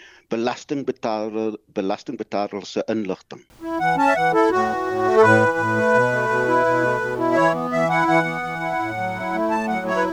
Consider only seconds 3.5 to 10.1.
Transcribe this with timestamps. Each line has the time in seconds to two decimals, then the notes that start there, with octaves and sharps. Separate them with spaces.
3.62 E4
3.79 E3 F#5
3.97 C#4 A5
4.07 E5
4.16 E3 F#5
4.33 E4 A4
4.51 A2 F#4
4.68 E3
4.86 A2
5.04 A3
5.17 A4
5.22 A2 B4
5.41 E3
5.58 A2
5.76 A3
5.94 B2
6.12 A3
6.29 B2
6.48 E4
6.66 B2
6.83 A3
7.01 B2
7.18 E4
7.32 E5
7.36 E3 C#5
7.54 B3
7.72 E3 E5
7.90 E4 F#5
8.08 E3 F#5
8.25 B3
8.43 E3
8.61 E4
8.79 A2
8.98 F#3
9.15 E4
9.33 A3
9.50 A2 A5
9.68 F#3 F#5
9.87 E4 C#5
9.97 B4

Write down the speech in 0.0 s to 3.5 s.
belastingbetaler belastingbetaler se inligting.